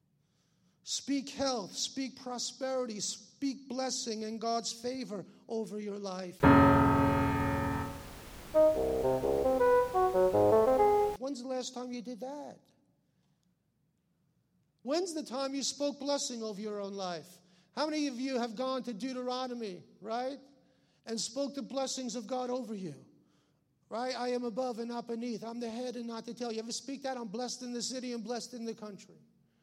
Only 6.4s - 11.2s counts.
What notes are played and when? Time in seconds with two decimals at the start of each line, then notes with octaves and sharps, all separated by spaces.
6.43 D#1 F#2 C#3
8.55 D#4
8.76 C2
9.03 C3
9.23 C#2
9.44 C4
9.60 B4
9.94 F#4
10.14 F#3
10.33 G#2
10.52 A3
10.67 C4
10.78 G#4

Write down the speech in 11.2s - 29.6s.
When's the last time you did that? When's the time you spoke blessing over your own life? How many of you have gone to Deuteronomy, right? And spoke the blessings of God over you? Right? I am above and not beneath. I'm the head and not the tail. You ever speak that? I'm blessed in the city and blessed in the country.